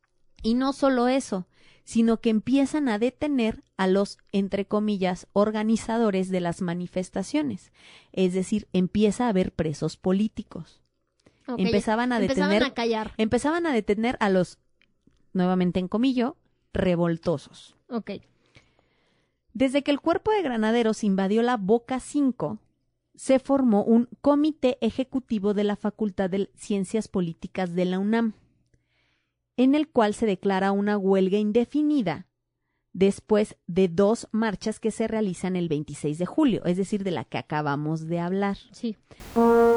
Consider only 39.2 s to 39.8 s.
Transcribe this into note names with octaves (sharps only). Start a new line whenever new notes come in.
A#3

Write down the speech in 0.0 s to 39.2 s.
Y no solo eso, sino que empiezan a detener a los, entre comillas, organizadores de las manifestaciones. Es decir, empieza a haber presos políticos. Empezaban a detener. a callar. Empezaban a detener a los, nuevamente en comillo, revoltosos. Ok. Desde que el cuerpo de granaderos invadió la Boca 5, se formó un comité ejecutivo de la Facultad de Ciencias Políticas de la UNAM en el cual se declara una huelga indefinida después de dos marchas que se realizan el 26 de julio, es decir, de la que acabamos de hablar. Sí.